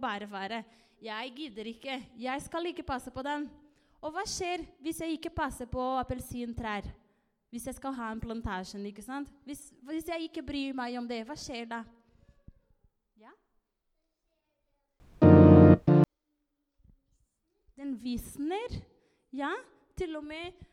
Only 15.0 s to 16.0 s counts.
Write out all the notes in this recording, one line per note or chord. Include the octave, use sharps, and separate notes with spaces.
F#2 D3 F3 A#3 D#4
D3 F3